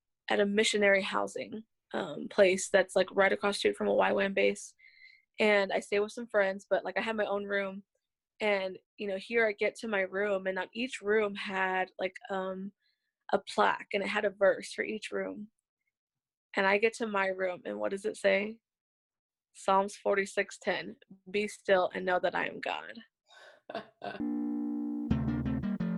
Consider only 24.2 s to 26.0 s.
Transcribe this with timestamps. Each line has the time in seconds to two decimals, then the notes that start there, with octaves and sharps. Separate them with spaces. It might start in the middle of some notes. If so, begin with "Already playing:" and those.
Already playing: A#3 D4
25.10 D2 C3 A3 C4
25.28 A#3 D4
25.46 A3 C4
25.63 G3 A#3
25.80 F3 A3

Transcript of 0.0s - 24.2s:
at a missionary housing um, place that's like right across street from a YWAM base. And i stay with some friends but like i had my own room. And you know here i get to my room and on each room had like um a plaque and it had a verse for each room. And i get to my room and what does it say? Psalms 46:10 be still and know that i am god.